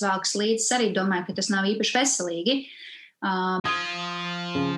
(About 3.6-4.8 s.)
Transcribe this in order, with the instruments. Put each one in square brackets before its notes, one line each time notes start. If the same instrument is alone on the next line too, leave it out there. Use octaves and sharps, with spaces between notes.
[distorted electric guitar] F3 F4 [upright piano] D#6 G#6
[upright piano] C#3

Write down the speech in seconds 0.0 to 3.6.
velks līdzi. Arī domāju, ka tas nav īpaši veselīgi. Uh,